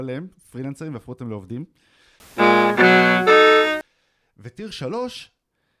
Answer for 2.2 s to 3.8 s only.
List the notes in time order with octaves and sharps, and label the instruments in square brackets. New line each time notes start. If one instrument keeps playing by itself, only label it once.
[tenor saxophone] A#2 [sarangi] G#3
[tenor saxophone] B2 [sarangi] F#3
[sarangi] D#4 [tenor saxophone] A4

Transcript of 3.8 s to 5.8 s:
ו tier 3,